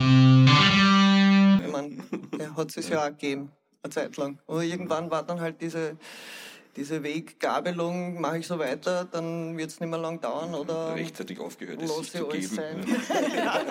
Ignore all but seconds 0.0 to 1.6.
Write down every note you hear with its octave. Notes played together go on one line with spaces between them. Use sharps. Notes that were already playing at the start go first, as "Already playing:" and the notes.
Already playing: C3
D3
G3
G3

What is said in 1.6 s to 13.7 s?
Ich meine, der hat es ja auch gegeben, eine Zeit lang. Aber irgendwann war dann halt diese, diese Weggabelung, mache ich so weiter, dann wird es nicht mehr lang dauern oder rechtzeitig aufgehört ist, sich ich zu geben. sein.